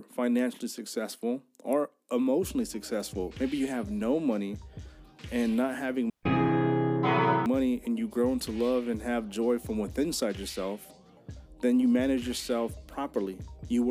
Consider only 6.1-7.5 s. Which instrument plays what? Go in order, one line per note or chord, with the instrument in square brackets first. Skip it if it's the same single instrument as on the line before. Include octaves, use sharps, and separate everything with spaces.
[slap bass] C3 E3 [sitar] G#4
[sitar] A2 F#3 B3